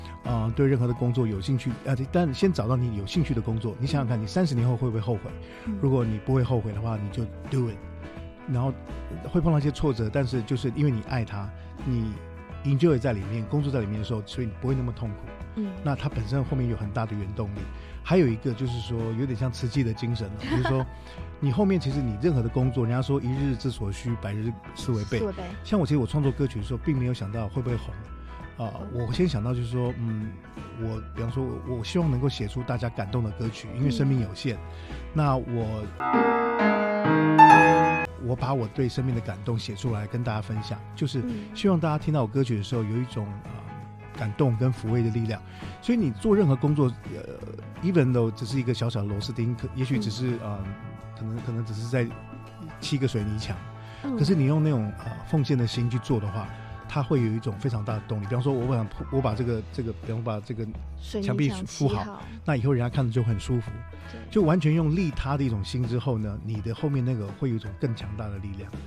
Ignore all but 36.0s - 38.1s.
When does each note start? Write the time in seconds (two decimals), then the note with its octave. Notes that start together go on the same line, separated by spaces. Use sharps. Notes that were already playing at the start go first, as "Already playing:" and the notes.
Already playing: C2
36.13 A#3
36.59 G#3
37.04 D#3
37.38 A5
37.50 E2 G#5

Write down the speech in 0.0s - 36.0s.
啊、呃、对任何的工作有兴趣啊，但先找到你有兴趣的工作，你想想看，你三十年后会不会后悔？如果你不会后悔的话，你就 do it。然后会碰到一些挫折，但是就是因为你爱他，你。Enjoy 在里面，工作在里面的时候，所以你不会那么痛苦。嗯，那它本身后面有很大的原动力。还有一个就是说，有点像慈济的精神， 就是说，你后面其实你任何的工作，人家说一日之所需，百日之为备。像我其实我创作歌曲的时候，并没有想到会不会红啊、呃。我先想到就是说，嗯，我比方说我，我希望能够写出大家感动的歌曲，因为生命有限。嗯、那我